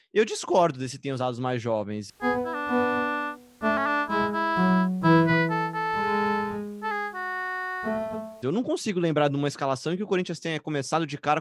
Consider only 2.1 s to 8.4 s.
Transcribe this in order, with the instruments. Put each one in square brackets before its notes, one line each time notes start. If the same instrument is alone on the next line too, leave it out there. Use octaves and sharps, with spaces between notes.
[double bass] B3 [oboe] G#4
[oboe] E4
D4
[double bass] B3
[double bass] A3 [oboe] D4
[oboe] C#4
D4
[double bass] G#3 [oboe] E4
[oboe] E4
[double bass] F#3
[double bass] E3 [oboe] E4
[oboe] B4
A4
A4
[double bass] G#3
[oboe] A4
G#4
F#4
[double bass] A3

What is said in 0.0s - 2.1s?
Eu discordo desse tem usado mais jovens.